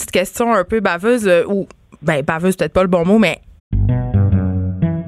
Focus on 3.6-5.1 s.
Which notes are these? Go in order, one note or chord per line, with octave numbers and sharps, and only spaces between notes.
G1
B2
G2
F#2
E3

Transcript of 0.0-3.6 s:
petite question un peu baveuse euh, ou ben baveuse peut-être pas le bon mot, mais